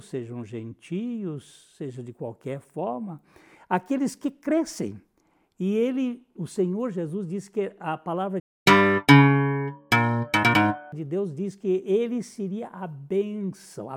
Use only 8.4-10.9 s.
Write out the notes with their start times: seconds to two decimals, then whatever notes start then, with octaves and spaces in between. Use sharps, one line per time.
8.67 G2 G3
9.09 C#3
9.92 A#2
10.34 G#2
10.45 A#2
10.55 G#2